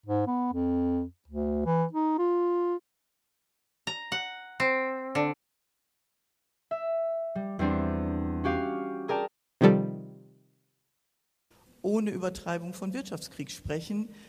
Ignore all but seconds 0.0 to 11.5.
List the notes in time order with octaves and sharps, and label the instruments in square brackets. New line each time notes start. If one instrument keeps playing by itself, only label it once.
[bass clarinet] G#2
B3
F2
D2
E3
D#4
F4
[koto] A#5
F#5
C4
D3
[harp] E5
G3
E2 G3 C4 D4
C#4 F#4 G4 F5
G#4 A#4 D5 G5 A5
[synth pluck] C3 D#3 F3 G3 A4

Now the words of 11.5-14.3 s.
ohne Übertreibung von Wirtschaftskrieg sprechen.